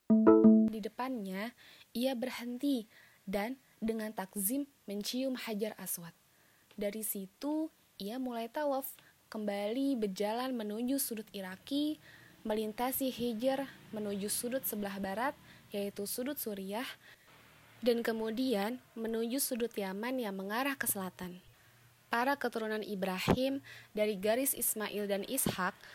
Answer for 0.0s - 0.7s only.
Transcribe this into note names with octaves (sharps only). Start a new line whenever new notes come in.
A3
E4 A4
A3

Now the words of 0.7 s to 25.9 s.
di depannya, ia berhenti dan dengan takzim mencium Hajar Aswad. Dari situ, ia mulai tawaf, kembali berjalan menuju sudut Iraki, melintasi Hijr menuju sudut sebelah barat, yaitu sudut Suriah, dan kemudian menuju sudut Yaman yang mengarah ke selatan. Para keturunan Ibrahim dari garis Ismail dan Ishak